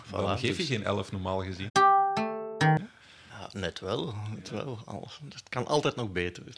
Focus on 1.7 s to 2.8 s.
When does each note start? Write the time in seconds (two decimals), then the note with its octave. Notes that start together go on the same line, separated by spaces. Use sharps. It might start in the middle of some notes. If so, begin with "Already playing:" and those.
1.76 G4
2.17 A3
2.61 D#3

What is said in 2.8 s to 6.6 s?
Hè? Ja, net wel, net wel. Alles. Het kan altijd nog beter.